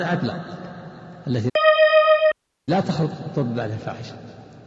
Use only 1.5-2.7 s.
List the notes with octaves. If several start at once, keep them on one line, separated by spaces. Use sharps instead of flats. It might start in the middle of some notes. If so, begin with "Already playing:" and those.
D#5